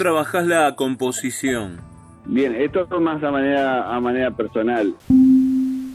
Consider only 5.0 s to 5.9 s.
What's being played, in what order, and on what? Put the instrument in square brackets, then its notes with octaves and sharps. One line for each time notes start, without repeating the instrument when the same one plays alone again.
[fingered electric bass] C4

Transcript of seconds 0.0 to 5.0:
trabajas la composición? Bien, esto es más a manera, a manera personal.